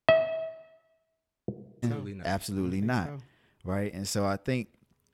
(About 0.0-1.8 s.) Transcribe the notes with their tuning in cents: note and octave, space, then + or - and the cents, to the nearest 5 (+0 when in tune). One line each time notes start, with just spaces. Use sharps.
E5 -35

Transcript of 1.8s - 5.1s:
Absolutely not. Absolutely don't so. Right? And so I think